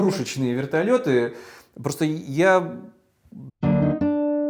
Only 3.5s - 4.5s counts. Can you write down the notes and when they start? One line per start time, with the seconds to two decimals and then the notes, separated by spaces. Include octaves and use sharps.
3.62 D2 D3 F#3 A#3 D4
3.82 D#4
4.01 D4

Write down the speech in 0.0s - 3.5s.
игрушечные вертолеты. Просто я